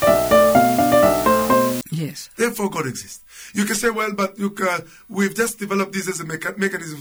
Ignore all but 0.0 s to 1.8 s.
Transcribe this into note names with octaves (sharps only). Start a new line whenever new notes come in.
D5
B1 E5
A3 D5
B2 F5
D4 F5
D5
B1 E5
A3 C5
B2 C5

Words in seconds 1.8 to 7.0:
Yes. Therefore, God exists. You can say, well, but look, uh, we've just developed this as a mecha- mechanism